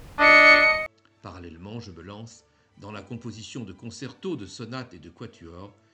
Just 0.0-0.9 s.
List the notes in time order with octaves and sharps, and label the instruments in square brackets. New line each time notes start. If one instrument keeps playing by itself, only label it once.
[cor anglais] D4 [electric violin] D#5 C#7